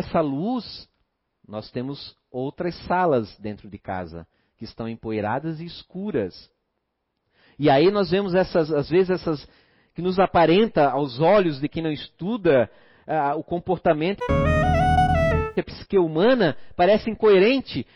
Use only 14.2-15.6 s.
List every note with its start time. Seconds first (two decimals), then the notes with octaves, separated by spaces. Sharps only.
14.21 B4
14.28 E1 D#2 C#3 C#5
14.46 D#5
14.63 F#5
14.74 E5
14.80 F#5
14.98 F#5
15.08 F#5
15.15 E5
15.32 A4